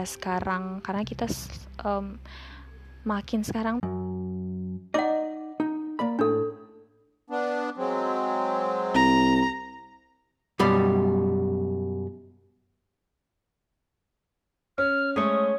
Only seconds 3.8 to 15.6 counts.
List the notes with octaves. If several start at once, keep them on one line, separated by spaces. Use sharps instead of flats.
F#2
D#4 D5 D#5 F#5 D6
D#4
A#3 D5 B5
A2 D4 A4
B3 D4
F#3 G#3 C4
C2 A#5
F#2 B2 G3 B5
C#4 F6
G#3 A3 C#4 C#5 D#6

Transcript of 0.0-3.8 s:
sekarang. Karena kita um, makin sekarang